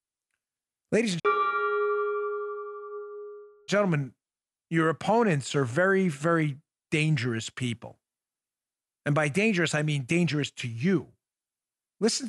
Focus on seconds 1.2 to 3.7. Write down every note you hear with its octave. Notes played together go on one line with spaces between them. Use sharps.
G#4 D6 F6